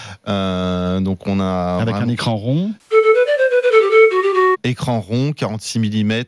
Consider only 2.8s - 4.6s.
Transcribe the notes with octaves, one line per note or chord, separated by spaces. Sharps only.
A4
A4
B4
D5
C5
B4
B4
A4
G4
A4
F#4
G4
F#4